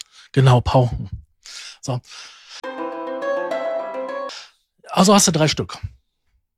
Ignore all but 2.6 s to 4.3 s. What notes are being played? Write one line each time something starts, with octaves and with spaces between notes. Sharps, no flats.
C4 C5
E3
E3
C4
C4 C#5
F3
C4 E5
C#3
G3
C4
C4 C#5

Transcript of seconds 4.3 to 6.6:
Also hast du drei Stück.